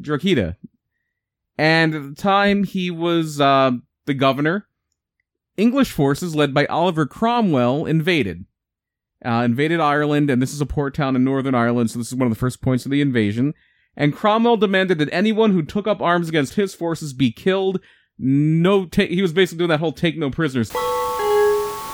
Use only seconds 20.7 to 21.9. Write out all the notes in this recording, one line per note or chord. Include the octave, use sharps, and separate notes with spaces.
B4 A5 C#6 E6
G#4
G#4